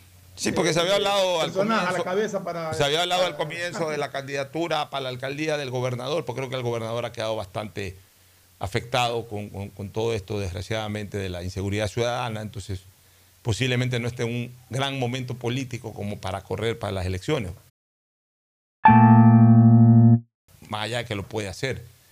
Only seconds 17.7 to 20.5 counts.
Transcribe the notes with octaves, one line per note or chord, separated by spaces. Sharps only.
A#2 A3 G5 A5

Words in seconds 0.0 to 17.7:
sí, porque se había hablado al a la cabeza para se había hablado al comienzo de la candidatura para la alcaldía del gobernador, porque creo que el gobernador ha quedado bastante afectado con, con- con todo esto, desgraciadamente, de la inseguridad ciudadana. Entonces, posiblemente no esté en un gran momento político como para correr para las elecciones,